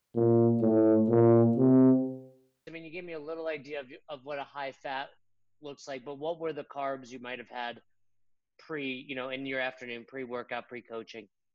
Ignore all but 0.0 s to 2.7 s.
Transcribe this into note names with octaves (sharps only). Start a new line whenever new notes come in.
A#2
A2
A#2
C3